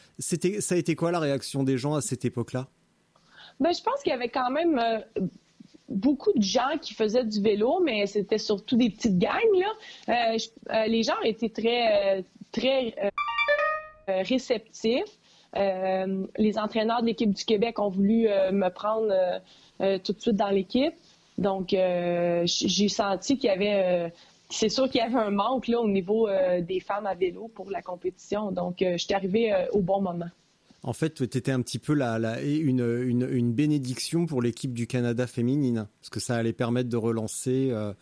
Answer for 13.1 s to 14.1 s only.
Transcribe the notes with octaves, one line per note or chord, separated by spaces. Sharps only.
D6
A#5
D6
D5
D#5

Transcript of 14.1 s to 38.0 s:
réceptifs. Les entraîneurs de l'équipe du Québec ont voulu me prendre tout de suite dans l'équipe. Donc, euh, j'ai senti qu'il y avait... euh, c'est sûr qu'il y avait un manque là au niveau euh, des femmes à vélo pour la compétition. Donc, je suis arrivée au bon moment. En fait, tu étais un petit peu la, la, une, une, une bénédiction pour l'équipe du Canada féminine, parce que ça allait permettre de relancer